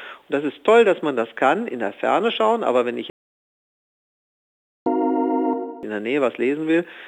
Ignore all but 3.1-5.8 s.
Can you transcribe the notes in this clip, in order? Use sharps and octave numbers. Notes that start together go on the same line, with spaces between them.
C4 D#4 F#4 A#4 F5 A#5